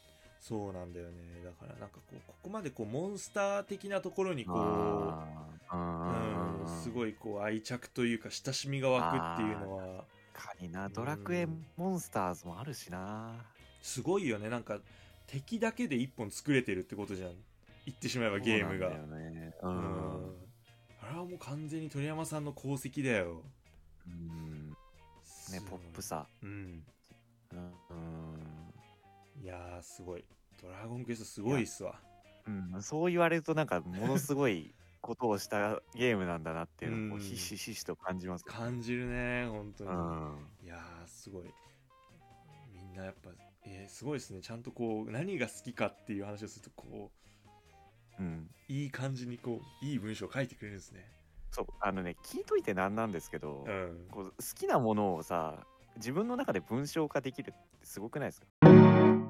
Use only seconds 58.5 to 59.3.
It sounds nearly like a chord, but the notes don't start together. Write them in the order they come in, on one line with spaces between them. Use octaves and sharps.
D#3 F#3 A2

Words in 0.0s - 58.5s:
そうなんだよね。だからなんかこうここまでこうモンスター的なところにこううん、すいごいこう愛着というか親しみが湧くっていうのはかにな。ドラクエモンスターズもあるしな。すごいよね。なんか敵だけで一本作れてるってことじゃん。言ってしまえばゲームが。そうなんだよね。ううんん。あれはもう完全に鳥山さんの功績だよ。うんねポップさ。さうん。うん。いやーすごい。ドラゴンクエストすごいっすわ。うん、そう言われるとなんかものすごいことをしたゲームなんだなっていうのをうん。ひしひしと感じますよ感じるね本当に、うん。いやーすごい。みんなやっぱ、えーすごいですね。ちゃんとこう何が好きかっていう話をするとこううん。いい感じにこういい文章を書いてくれるんですねそうあのね聞いといてなんなんですけど、うん。こう好きなものをさ自分の中で文章化できるってすごくないですか？